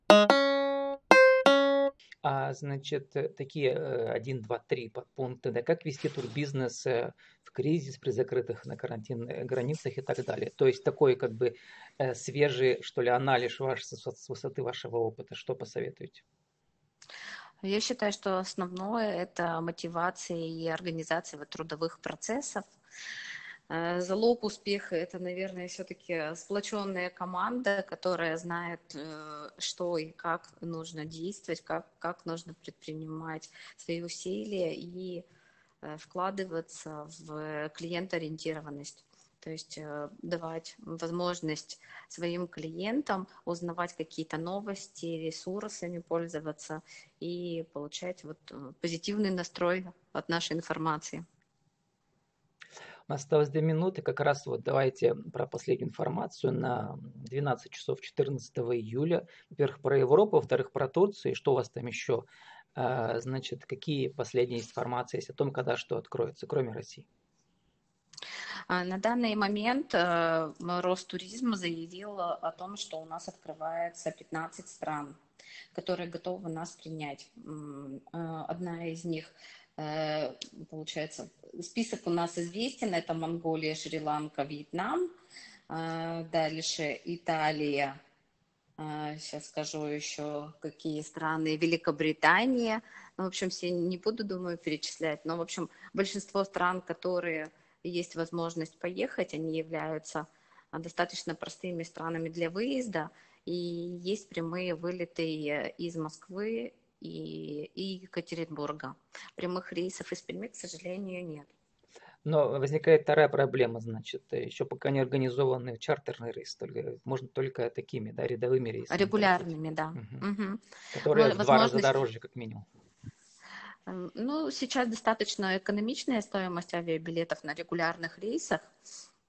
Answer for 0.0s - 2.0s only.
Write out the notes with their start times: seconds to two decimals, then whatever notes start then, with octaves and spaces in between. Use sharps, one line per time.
0.10 G#3
0.30 C#4
1.11 C5
1.46 C#4